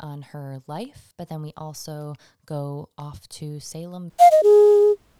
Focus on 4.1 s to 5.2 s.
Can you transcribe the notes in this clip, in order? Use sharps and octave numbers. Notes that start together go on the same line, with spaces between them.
F5
D#5
G#4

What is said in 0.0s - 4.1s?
on her life, but then we also go off to Salem